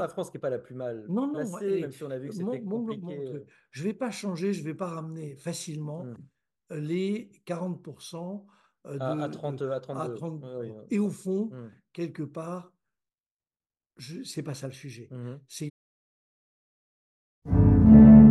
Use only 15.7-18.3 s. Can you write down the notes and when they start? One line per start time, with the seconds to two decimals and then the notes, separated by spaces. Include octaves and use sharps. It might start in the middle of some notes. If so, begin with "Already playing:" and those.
17.49 G#1 F2 D3
17.85 C#2 D3 A3